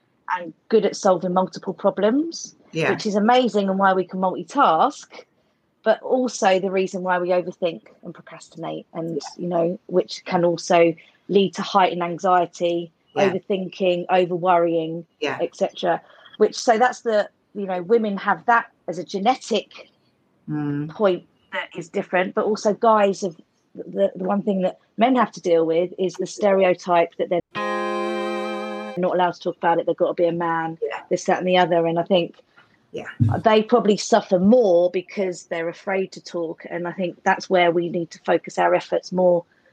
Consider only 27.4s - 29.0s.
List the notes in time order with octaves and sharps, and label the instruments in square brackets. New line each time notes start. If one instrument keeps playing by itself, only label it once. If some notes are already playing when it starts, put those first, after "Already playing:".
[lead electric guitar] G#3 [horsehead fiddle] F4 [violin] C5 G5